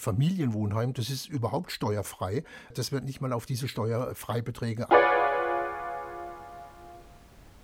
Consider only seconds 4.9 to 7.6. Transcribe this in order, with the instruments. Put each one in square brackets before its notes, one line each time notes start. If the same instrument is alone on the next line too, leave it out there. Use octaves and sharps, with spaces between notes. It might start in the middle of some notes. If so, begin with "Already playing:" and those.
[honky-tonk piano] F4 G#4 B4 C#5 D5 F#5